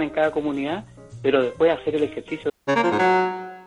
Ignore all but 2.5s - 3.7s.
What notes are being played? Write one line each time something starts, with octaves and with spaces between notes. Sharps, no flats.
C#3
A#3
F3
G#2
F#3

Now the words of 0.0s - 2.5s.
en cada comunidad, pero después hacer el ejercicio